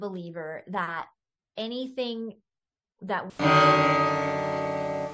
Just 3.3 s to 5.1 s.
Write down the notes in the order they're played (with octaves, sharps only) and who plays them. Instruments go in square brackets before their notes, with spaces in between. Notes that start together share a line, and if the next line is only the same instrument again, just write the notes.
[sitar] F#2 D3 D#3